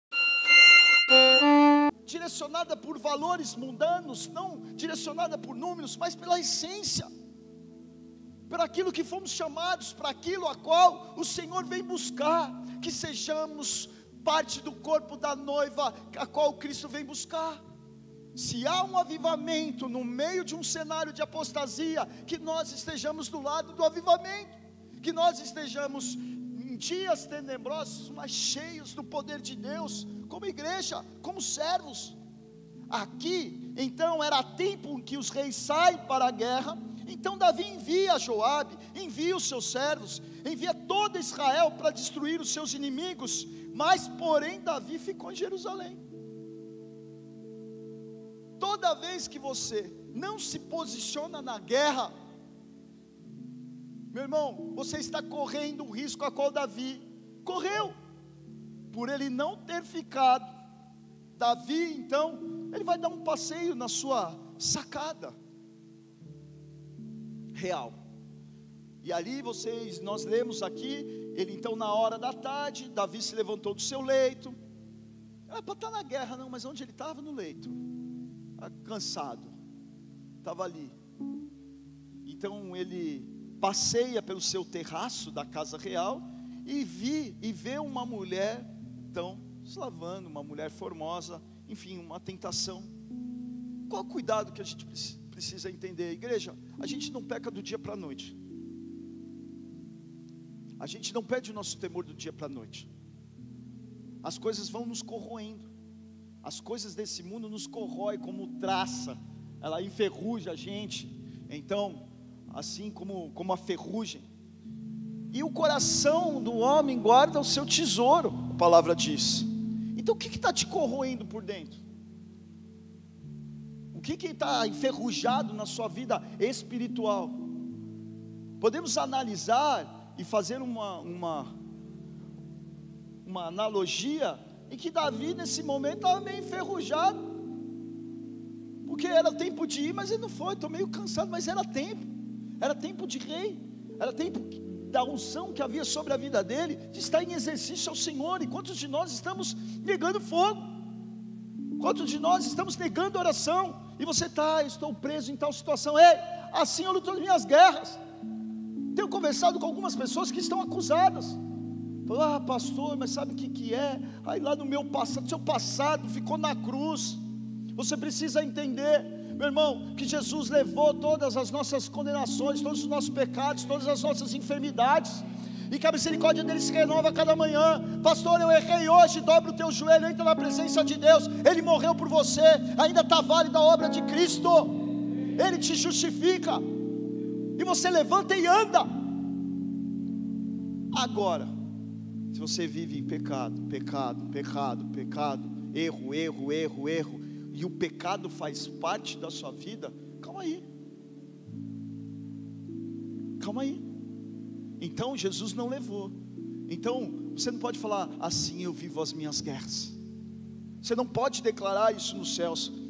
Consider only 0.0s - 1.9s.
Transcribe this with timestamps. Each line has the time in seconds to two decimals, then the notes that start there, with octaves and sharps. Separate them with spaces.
0.13 F6
0.47 F6 C7
1.09 C4 F6
1.40 D4